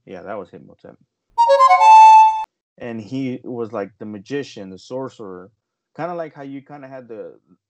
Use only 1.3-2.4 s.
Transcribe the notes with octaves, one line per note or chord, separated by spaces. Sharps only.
A#5
C#5
C6
F#5
A5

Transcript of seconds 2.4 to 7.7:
And he was like the magician, the sorcerer, kind of like how you kind of had the